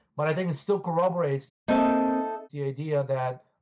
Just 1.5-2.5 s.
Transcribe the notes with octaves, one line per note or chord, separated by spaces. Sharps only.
A#3 C4 D#4 A4 E5